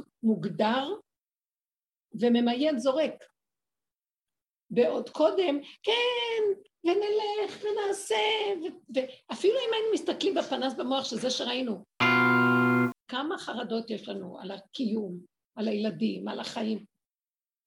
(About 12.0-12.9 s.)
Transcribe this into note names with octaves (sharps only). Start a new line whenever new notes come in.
B2 F4